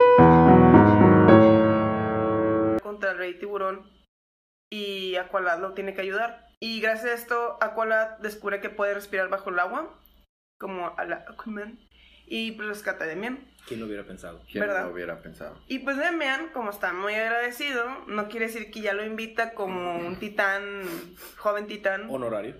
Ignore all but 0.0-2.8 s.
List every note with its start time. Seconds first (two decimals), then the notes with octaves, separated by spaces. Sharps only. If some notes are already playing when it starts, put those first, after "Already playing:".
Already playing: B4
0.18 E2
0.46 B2 F#3
0.74 G#2
1.01 D#3 F#3
1.28 A2 C#5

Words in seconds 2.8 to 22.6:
contra el rey tiburón y Aqualad lo tiene que ayudar. Y gracias a esto, Aqualad descubre que puede respirar bajo el agua, como a la Aquaman, y pues rescata a Demian. ¿Quién lo hubiera pensado? ¿Quién ¿Verdad? lo hubiera pensado? Y pues Demian, como está muy agradecido, no quiere decir que ya lo invita como un titán, joven titán. Honorario.